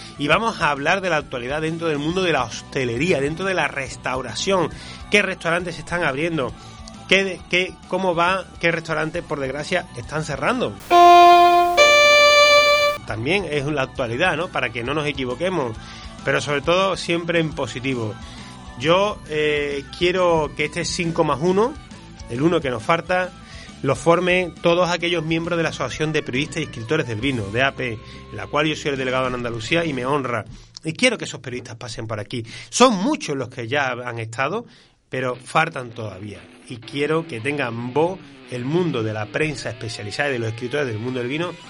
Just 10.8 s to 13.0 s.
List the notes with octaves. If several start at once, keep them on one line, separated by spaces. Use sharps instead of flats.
F4
D5